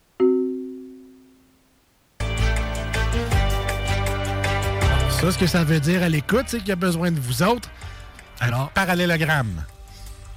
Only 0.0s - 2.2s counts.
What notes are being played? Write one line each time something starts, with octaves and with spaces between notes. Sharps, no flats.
C4 F#4